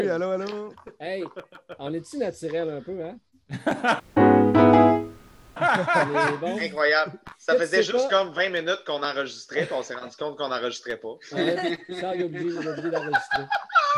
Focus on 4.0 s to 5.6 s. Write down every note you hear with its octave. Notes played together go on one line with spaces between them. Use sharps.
G#2 G#3 B3 C#4 F#4
G#2 G#3 B3 E4
E4 G#4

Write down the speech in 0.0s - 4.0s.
oui, allô, allô. Hey, on est-tu naturel un peu, hein?